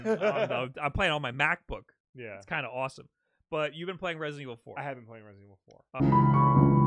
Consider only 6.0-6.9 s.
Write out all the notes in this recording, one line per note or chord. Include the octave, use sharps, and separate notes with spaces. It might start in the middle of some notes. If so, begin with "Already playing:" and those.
Already playing: C#2 C#3 E3
B5
C#6
C#2 C#3 E3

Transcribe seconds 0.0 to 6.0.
on the, I'm playing on my MacBook. Yeah. It's kind of awesome. But you've been playing Resident Evil 4. I have been playing Resident Evil 4.